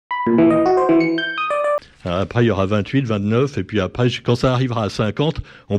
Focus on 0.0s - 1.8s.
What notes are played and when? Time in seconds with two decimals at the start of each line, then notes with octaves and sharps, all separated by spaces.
0.11 B5
0.27 A#2
0.38 E3
0.50 D#5
0.66 F#4
0.77 C5
0.89 E3
1.00 C#7
1.18 G6
1.38 D#6
1.50 D5
1.64 D5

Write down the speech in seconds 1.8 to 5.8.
Après, il y aura 28, 29, et puis après, quand ça arrivera à 50, on